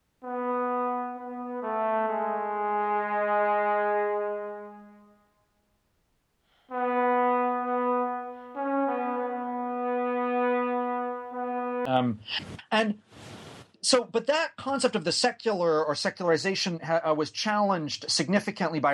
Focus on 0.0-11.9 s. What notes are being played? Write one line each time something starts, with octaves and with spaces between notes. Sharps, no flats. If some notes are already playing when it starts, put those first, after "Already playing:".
B3
B3
A3
G#3
B3
B3
C#4
B3
B3
B3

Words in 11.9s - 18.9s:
Um, and so, but that concept of the secular or secularization ha- uh, was challenged significantly by